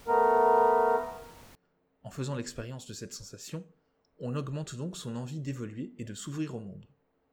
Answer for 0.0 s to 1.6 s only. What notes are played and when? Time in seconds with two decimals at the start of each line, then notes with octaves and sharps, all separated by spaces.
0.08 A3 B3 A#4